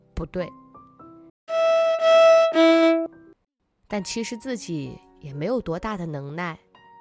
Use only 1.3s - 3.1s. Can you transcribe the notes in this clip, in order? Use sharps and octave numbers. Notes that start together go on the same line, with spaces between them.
E5
E5
E4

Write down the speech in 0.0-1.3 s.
不对，